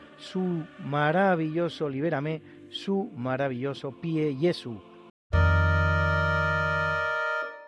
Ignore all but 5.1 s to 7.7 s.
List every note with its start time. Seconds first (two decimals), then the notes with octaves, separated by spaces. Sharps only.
5.33 F2 D#3 A#4 D5 D#5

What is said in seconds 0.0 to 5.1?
su maravilloso Libérame, su maravilloso Pie Jesu,